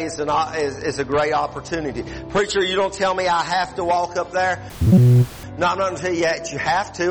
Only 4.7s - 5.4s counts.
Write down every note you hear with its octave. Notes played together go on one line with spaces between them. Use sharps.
E2
A2
F#3
B2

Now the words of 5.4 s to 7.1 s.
No, I'm not going to tell you that you have to.